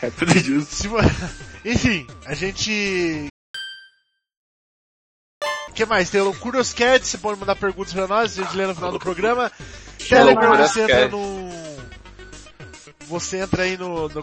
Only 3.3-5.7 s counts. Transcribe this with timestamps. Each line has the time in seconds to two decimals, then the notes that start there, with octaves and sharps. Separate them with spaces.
3.54 G6
5.42 D5 A5 C6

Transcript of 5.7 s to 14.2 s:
O que mais? Tem o Curioscat, você pode mandar perguntas pra nós, a gente lê no final do programa. Telegram, você entra no. Você entra aí no, no.